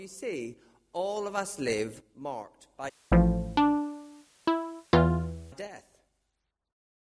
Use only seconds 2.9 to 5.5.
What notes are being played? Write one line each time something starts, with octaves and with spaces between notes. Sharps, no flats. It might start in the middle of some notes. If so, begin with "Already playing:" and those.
A1 A2 F3
D4
E4
E2 E3 F4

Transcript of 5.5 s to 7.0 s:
death.